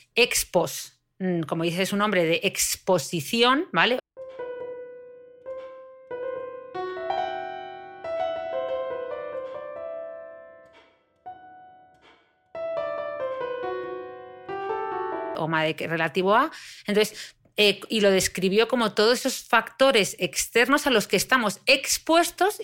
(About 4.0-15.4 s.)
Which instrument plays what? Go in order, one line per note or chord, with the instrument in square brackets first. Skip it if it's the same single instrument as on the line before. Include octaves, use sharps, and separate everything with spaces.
[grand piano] C5
B4
B4
C5
B4
C5
B4
F#4
E5
G5
F#5
E5
F#5
E5
C5
C5
B4
D5
C5
D5
E5
F#5
E5
D5
D5
C5
B4
F#4
F#4
G4
A4
F#4
E4